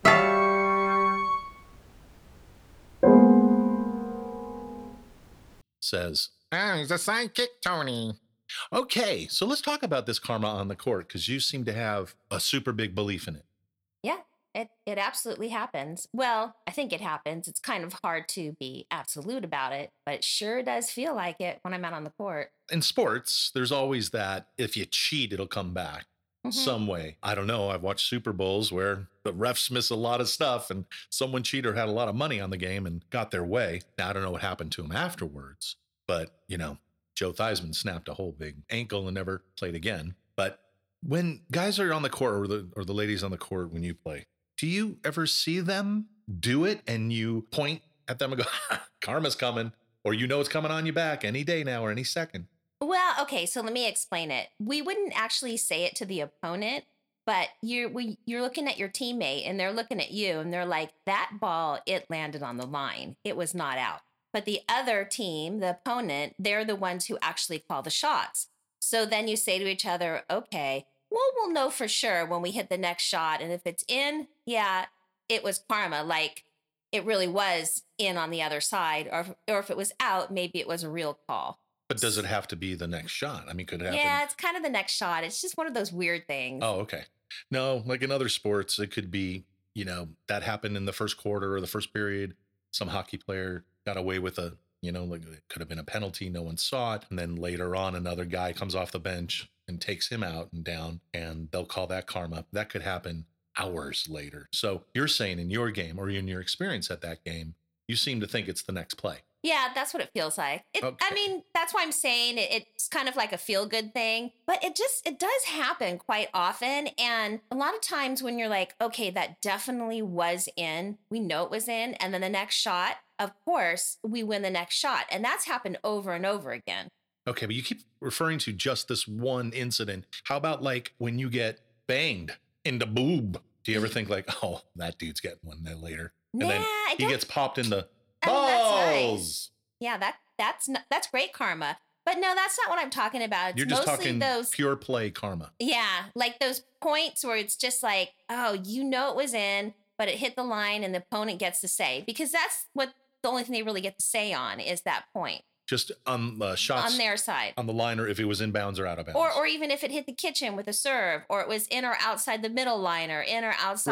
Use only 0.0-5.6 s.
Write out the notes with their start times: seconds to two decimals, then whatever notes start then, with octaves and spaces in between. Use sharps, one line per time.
0.05 G3 E5 F5 A5 C#6
3.03 G#3 A#3 B3 C5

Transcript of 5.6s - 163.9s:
says, Ah, he's a sidekick, Tony. Okay, so let's talk about this karma on the court because you seem to have a super big belief in it. Yeah, it, it absolutely happens. Well, I think it happens. It's kind of hard to be absolute about it, but it sure does feel like it when I'm out on the court. In sports, there's always that if you cheat, it'll come back Mhm. some way. I don't know. I've watched Super Bowls where the refs miss a lot of stuff and someone cheater had a lot of money on the game and got their way. Now, I don't know what happened to him afterwards, but you know, Joe Theismann snapped a whole big ankle and never played again. But when guys are on the court or the, or the ladies on the court when you play, do you ever see them do it and you point at them and go, karma's coming, or you know it's coming on you back any day now or any second? Well, okay, so let me explain it. We wouldn't actually say it to the opponent, but you're you're looking at your teammate and they're looking at you and they're like, "That ball, it landed on the line. It was not out." But the other team, the opponent, they're the ones who actually call the shots. So then you say to each other, "Okay, well, we'll know for sure when we hit the next shot, and if it's in, yeah, it was karma. Like it really was in on the other side, or or if it was out, maybe it was a real call." But does it have to be the next shot? I mean, could it happen? Yeah, it's kind of the next shot. It's just one of those weird things. Oh, okay. No, like in other sports, it could be, you know, that happened in the first quarter or the first period. Some hockey player got away with a, you know, like it could have been a penalty. No one saw it. And then later on, another guy comes off the bench and takes him out and down, and they'll call that karma. That could happen hours later. So you're saying in your game or in your experience at that game, you seem to think it's the next play. Yeah, that's what it feels like. It, Okay. I mean, that's why I'm saying it, it's kind of like a feel good thing, but it just it does happen quite often. And a lot of times when you're like, okay, that definitely was in, we know it was in, and then the next shot, of course, we win the next shot, and that's happened over and over again. Okay, but you keep referring to just this one incident. How about like when you get banged in the boob? Do you ever mm. think like, oh, that dude's getting one there later, and Nah, then he gets popped in the I mean, that's balls? Yeah, that that's not, that's great karma. But no, that's not what I'm talking about. It's You're just talking those pure play karma. Yeah, like those points where it's just like, oh, you know it was in, but it hit the line and the opponent gets to say because that's what the only thing they really get to say on is that point Just on uh, shots on their side. on the line, or if it was inbounds or out of bounds. Or, or even if it hit the kitchen with a serve, or it was in or outside the middle liner, in or outside.